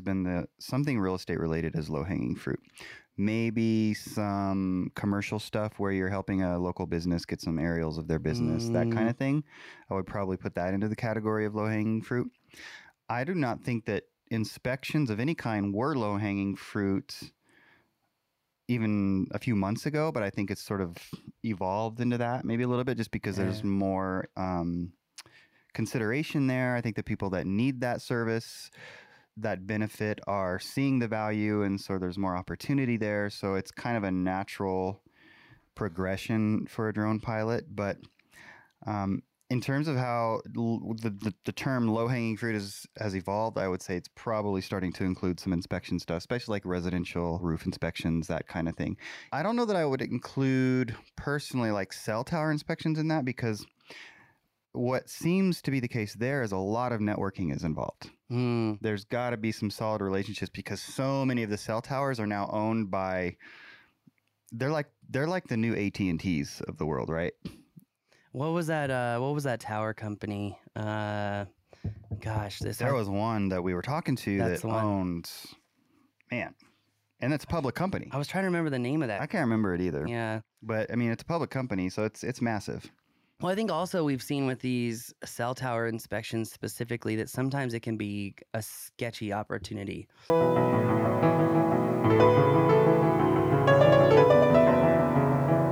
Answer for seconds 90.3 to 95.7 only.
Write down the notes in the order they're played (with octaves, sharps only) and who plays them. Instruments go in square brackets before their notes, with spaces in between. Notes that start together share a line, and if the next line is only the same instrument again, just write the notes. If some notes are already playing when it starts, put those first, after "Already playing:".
Already playing: [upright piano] E3 B4
B1
B1
A2
A2
B1
E3
E3
E3
B1
B1
A2
A4
D2 B4
C#3
E3
E3 A4
E3
E3
D2
D2
C#3
C#3 C#5
E3 D5
C#5
D2
A4
C#3 B4
D5
E2
D5
E2 E5
F#1
E3
E2
C#3
C#3
E3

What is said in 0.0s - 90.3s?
been the something real estate related as low hanging fruit. Maybe some commercial stuff where you're helping a local business get some aerials of their business, that kind of thing. I would probably put that into the category of low hanging fruit. I do not think that inspections of any kind were low hanging fruit even a few months ago, but I think it's sort of evolved into that maybe a little bit just because there's more um, consideration there. I think the people that need that service, that benefit, are seeing the value, and so there's more opportunity there. So it's kind of a natural progression for a drone pilot. But um, in terms of how the, the, the term low hanging fruit is, has evolved, I would say it's probably starting to include some inspection stuff, especially like residential roof inspections, that kind of thing. I don't know that I would include personally like cell tower inspections in that because what seems to be the case there is a lot of networking is involved. Mm, There's got to be some solid relationships because so many of the cell towers are now owned by. They're like they're like the new AT and T's of the world, right? What was that? Uh, what was that tower company? Uh, gosh, this There was one that we were talking to That's that the one. owned, man, and it's a public company. I was trying to remember the name of that. I can't remember it either. yeah. But I mean, it's a public company, so it's it's massive. Well, I think also we've seen with these cell tower inspections specifically that sometimes it can be a sketchy opportunity.